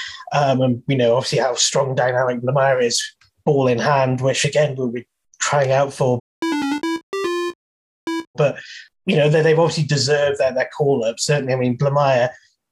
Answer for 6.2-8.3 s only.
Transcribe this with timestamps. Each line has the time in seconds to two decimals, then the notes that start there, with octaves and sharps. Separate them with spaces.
6.42 E4
6.52 D4
6.62 C#4
6.72 D4
6.83 E4
7.13 G4
7.24 F4
8.07 E4